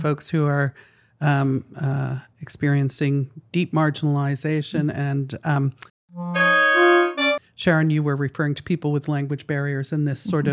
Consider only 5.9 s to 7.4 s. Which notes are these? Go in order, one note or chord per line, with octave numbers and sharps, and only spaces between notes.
F3
D#4 C#5
F4
C#4 D5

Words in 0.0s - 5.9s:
folks who are um, uh, experiencing deep marginalization mm-hmm. and um,